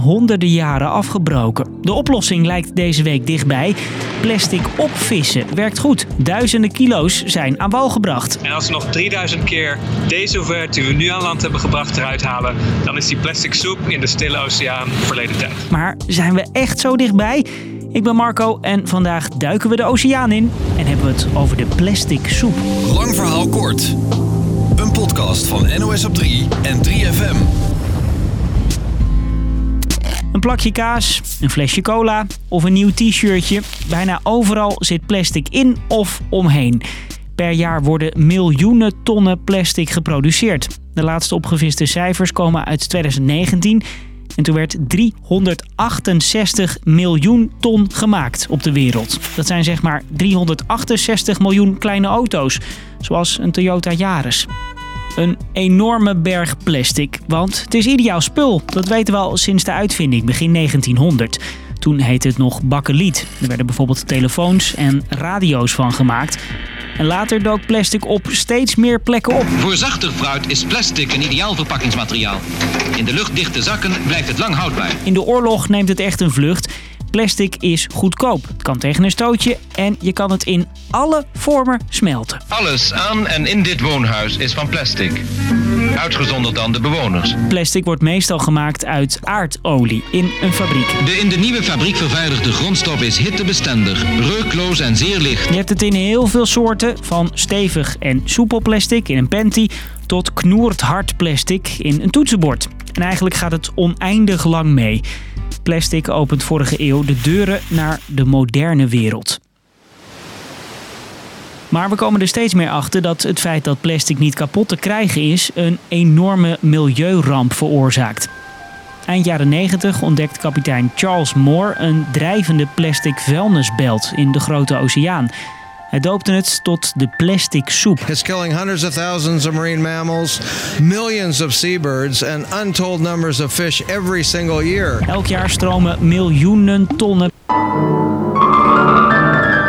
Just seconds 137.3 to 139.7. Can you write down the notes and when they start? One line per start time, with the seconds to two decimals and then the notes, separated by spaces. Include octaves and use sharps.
137.49 G#2 A5 B5
137.73 D#3 F#3 A3
137.96 G#2
138.19 F3 G#3
138.35 C#6
138.41 D2 C6 D6
138.53 C6 D6
138.64 D3 F#3 A3 C#6 D#6
138.76 D#6 F6
138.88 C2 D6 E6
139.10 C3 G6 A6
139.14 D#3
139.33 G#2 A6
139.43 G#6
139.53 G6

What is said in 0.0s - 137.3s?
honderden jaren afgebroken. De oplossing lijkt deze week dichtbij. Plastic opvissen werkt goed. Duizenden kilo's zijn aan wal gebracht. En als we nog 3000 keer deze hoeveelheid die we nu aan land hebben gebracht eruit halen, dan is die plastic soep in de Stille Oceaan verleden tijd. Maar zijn we echt zo dichtbij? Ik ben Marco en vandaag duiken we de oceaan in en hebben we het over de plastic soep. Lang verhaal kort. Een podcast van NOS op 3 en 3FM. Een plakje kaas, een flesje cola of een nieuw t-shirtje. Bijna overal zit plastic in of omheen. Per jaar worden miljoenen tonnen plastic geproduceerd. De laatste opgeviste cijfers komen uit 2019. En toen werd 368 miljoen ton gemaakt op de wereld. Dat zijn zeg maar 368 miljoen kleine auto's, zoals een Toyota Yaris. Een enorme berg plastic, want het is ideaal spul. Dat weten we al sinds de uitvinding begin 1900. Toen heette het nog bakkeliet. Er werden bijvoorbeeld telefoons en radio's van gemaakt. En later dook plastic op steeds meer plekken op. Voor zachter fruit is plastic een ideaal verpakkingsmateriaal. In de luchtdichte zakken blijft het lang houdbaar. In de oorlog neemt het echt een vlucht. Plastic is goedkoop. Het kan tegen een stootje en je kan het in alle vormen smelten. Alles aan en in dit woonhuis is van plastic. Uitgezonderd dan de bewoners. Plastic wordt meestal gemaakt uit aardolie in een fabriek. De in de nieuwe fabriek vervaardigde grondstof is hittebestendig, reukloos en zeer licht. Je hebt het in heel veel soorten, van stevig en soepel plastic in een panty tot knoerd hard plastic in een toetsenbord. En eigenlijk gaat het oneindig lang mee. Plastic opent vorige eeuw de deuren naar de moderne wereld. Maar we komen er steeds meer achter dat het feit dat plastic niet kapot te krijgen is, een enorme milieuramp veroorzaakt. Eind jaren 90 ontdekt kapitein Charles Moore een drijvende plastic vuilnisbelt in de Grote Oceaan. Hij doopte het tot de plastic soep. It's killing hundreds of thousands of marine mammals, millions of seabirds, and untold numbers of fish every single year. Elk jaar stromen miljoenen tonnen